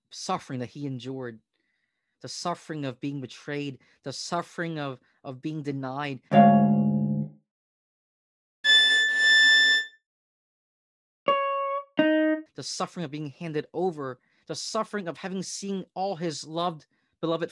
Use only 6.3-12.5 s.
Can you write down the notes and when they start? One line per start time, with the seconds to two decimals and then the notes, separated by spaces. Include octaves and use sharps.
6.31 D2 G#2 C#5 F5
8.65 A6
9.12 A6
11.28 C#5
11.99 D#4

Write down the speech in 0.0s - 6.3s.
suffering that He endured, the suffering of being betrayed, the suffering of, of being denied,